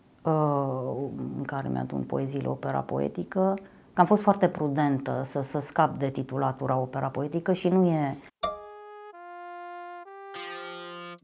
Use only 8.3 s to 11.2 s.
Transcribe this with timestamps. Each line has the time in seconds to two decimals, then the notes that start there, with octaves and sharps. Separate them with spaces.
8.43 G#4 D#5 F5 D6
9.13 F4
10.05 G4
10.36 F3